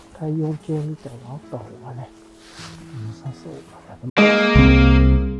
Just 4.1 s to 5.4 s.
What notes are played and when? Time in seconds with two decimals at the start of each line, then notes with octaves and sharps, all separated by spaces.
4.18 G#3 A#3
4.56 C2 C4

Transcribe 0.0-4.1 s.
体温計みたいなのあった方がね、良さそうかな。